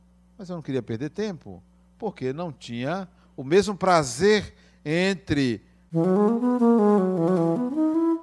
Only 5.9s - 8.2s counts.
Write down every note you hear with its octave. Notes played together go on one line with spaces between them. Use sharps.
E3
F#3
G#3
A#3
B3
A#3
G#3
F#3
E3
F#3
E3
B3
C#4
D#4
E4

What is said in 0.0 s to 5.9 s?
mas eu não queria perder tempo porque não tinha o mesmo prazer entre